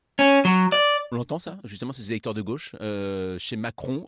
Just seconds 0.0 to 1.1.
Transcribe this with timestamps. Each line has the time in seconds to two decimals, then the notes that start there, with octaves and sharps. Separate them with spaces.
0.19 C#4
0.45 F#3
0.72 D5